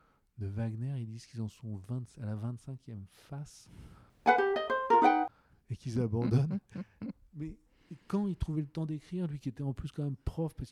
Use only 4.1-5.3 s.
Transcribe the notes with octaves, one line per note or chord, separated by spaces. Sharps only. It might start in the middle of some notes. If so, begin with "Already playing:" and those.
B4 F#5 G#5
G4
D#5
C5
F4 A#4
D#4 B4 F#5 G5